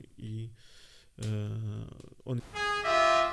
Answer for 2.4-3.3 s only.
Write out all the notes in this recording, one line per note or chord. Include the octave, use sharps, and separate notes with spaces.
G#4
F4 G4 D#5 E5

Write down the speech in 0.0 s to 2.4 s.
i on